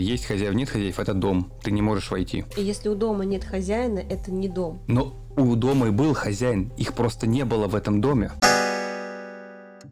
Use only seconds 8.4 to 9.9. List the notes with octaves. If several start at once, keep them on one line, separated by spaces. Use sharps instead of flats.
G3 B3 F#4 G#4 D#5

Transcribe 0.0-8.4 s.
Есть хозяев, нет хозяев, это дом. Ты не можешь войти. И если у дома нет хозяина, это не дом. Но у дома и был хозяин, их просто не было в этом доме.